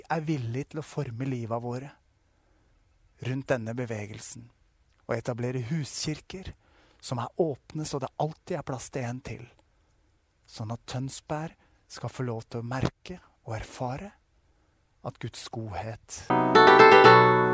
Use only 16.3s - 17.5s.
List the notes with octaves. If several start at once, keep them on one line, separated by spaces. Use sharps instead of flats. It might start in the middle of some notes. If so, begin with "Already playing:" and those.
Already playing: C3 F#3 B3 D#4
F#4 A4
G4 B4
A4 C5
G4 B4
B2 F#3 F#4 A4